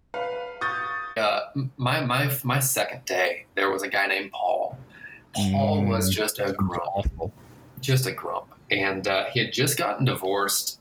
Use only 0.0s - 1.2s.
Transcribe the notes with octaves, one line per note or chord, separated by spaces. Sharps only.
B4 F5
C#6 D#6 G6 A6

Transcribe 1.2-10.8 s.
uh my my my second day there was a guy named Paul. Paul Mm. was just a grump, awful. Just a grump, and uh, he had just gotten divorced